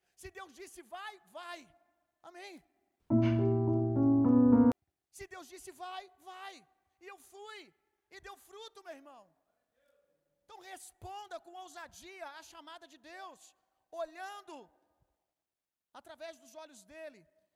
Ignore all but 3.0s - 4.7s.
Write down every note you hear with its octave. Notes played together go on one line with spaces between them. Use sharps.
A#2 E4
G4
E4
C#4
B3
A#3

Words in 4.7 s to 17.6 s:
Se Deus disse vai, vai. E eu fui. E deu fruto, meu irmão. Então responda com ousadia à chamada de Deus, olhando através dos olhos dele